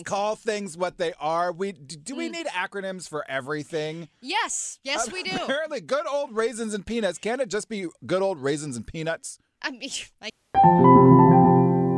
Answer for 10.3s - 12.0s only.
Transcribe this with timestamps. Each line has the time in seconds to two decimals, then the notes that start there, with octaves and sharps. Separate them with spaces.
10.55 G5
10.63 F3 A5
10.78 C3
10.84 B5
10.95 C3
11.05 B5
11.11 F3
11.19 A5
11.26 F3 G5
11.43 C3 A5